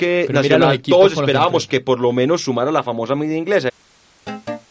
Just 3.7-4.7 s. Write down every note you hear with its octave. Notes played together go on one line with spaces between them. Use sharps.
G#3 C4
A#3 D4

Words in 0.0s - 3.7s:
que Nacional equipos todos esperábamos que que por lo menos sumara la famosa media inglesa